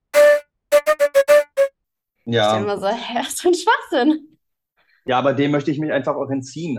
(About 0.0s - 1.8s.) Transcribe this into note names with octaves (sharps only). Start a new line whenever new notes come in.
D5
D5
D#5
D5
C#5
D5
C#5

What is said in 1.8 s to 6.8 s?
Ja. Ich immer so, hä, was für ein Schwachsinn. Ja, aber dem möchte ich mich einfach auch entziehen.